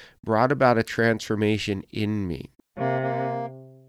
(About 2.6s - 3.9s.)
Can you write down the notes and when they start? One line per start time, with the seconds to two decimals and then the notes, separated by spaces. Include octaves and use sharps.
2.78 C3 A#3
3.02 A#3